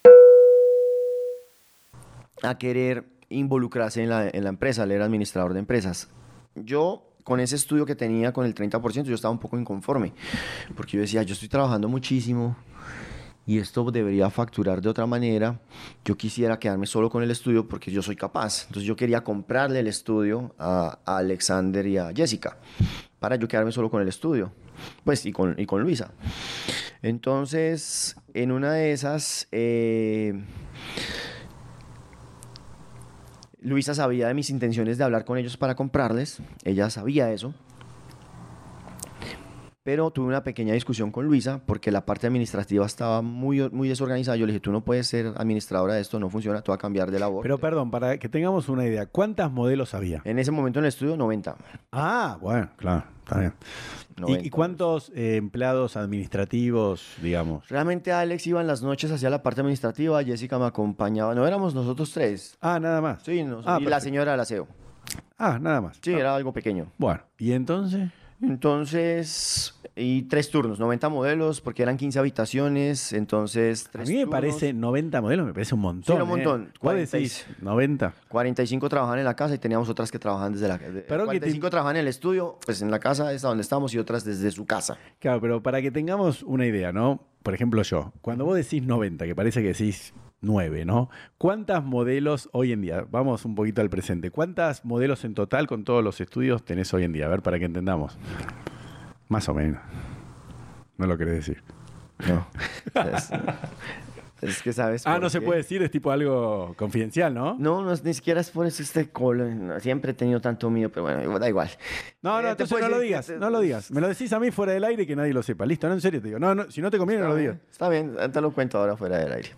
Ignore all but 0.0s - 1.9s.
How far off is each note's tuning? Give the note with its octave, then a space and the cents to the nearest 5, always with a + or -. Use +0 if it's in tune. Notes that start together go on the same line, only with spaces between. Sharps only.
B4 +0